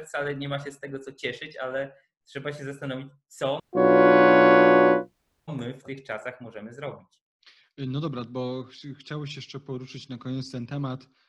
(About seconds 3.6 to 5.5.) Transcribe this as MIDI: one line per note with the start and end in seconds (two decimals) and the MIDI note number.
3.76 4.98 35
3.76 4.98 62
3.76 4.98 65
3.76 4.98 66
3.76 4.98 71
3.76 4.98 73